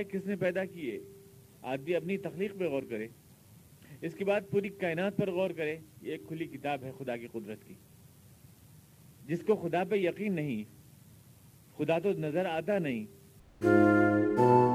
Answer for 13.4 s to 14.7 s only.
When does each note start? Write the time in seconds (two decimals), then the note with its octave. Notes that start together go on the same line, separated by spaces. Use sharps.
13.62 G#2 F4
14.37 B2 A5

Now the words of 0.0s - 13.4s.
کس نے پیدا کیے؟ آدمی اپنی تخلیق پہ غور کرے۔ اس کے بعد پوری کائنات پر غور کرے۔ یہ ایک کھلی کتاب ہے خدا کی قدرت کی۔ جس کو خدا پہ یقین نہیں، خدا تو نظر آتا نہیں۔